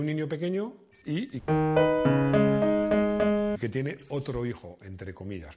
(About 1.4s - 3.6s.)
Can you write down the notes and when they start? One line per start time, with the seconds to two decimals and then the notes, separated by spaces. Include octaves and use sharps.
1.48 D#3
1.76 D#4 B4
2.05 C#3
2.33 G#3
2.62 D#4
2.91 G#3
3.20 G#3